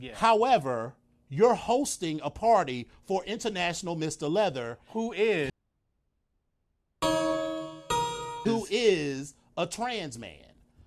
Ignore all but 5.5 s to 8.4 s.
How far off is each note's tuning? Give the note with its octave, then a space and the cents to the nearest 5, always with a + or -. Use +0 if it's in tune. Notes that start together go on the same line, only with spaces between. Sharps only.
D#4 +45 C#5 +0
A#4 +20 D#6 +0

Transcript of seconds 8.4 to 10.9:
who is a trans man.